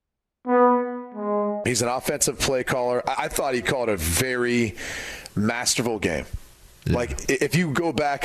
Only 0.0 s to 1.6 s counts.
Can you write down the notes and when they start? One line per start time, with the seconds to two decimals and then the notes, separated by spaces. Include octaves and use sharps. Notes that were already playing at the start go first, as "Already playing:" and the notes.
0.47 B3
1.14 G#3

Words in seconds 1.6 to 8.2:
He's an offensive play caller. I, I thought he called a very masterful game. Yeah. Like if you go back